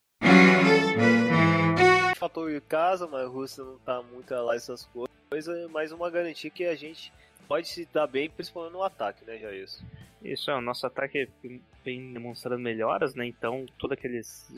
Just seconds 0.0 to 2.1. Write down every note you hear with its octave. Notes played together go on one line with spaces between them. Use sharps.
E3 F#3 G3 C#4 F4 F#4
A4
A#2 B4
G#2 E3
F#4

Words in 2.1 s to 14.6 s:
fator de casa, mas o Russo não tá muito lá essas coisas, mas uma garantia que a gente pode se dar bem, principalmente no ataque, né, já isso. Isso é, o nosso ataque vem demonstrando melhoras, né? Então, todos aqueles